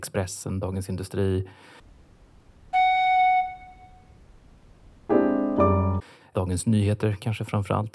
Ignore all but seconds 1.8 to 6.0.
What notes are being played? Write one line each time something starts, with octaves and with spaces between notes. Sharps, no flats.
F#5
G#3 C4 D4 E4 G4 G#4
F#2 G3 G#4 D5 D6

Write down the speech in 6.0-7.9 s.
Dagens Nyheter kanske framförallt,